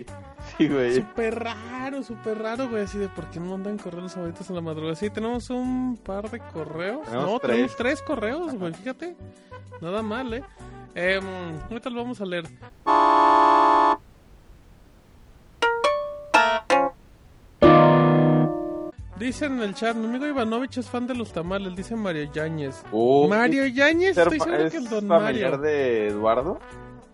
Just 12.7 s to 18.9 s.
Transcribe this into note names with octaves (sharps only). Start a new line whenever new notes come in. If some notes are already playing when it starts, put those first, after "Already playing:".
D4 E4 F4 G#4 A5 C#6
A#4
D5 C#6
A3 A#3 A#4 A5
F3 C#4
D#3 B3 D#4 F4 D5